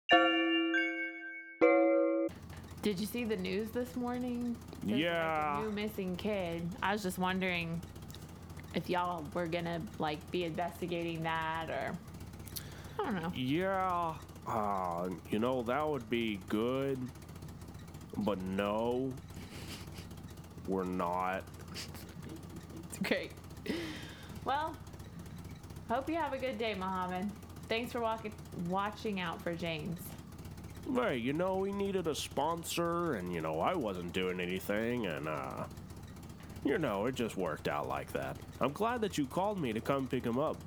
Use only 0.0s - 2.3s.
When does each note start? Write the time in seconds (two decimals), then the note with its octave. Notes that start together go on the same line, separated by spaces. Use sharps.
0.09 E4 C5 F5 A6 D7 F7
0.74 G6 C#7
1.61 E4 B4 C#5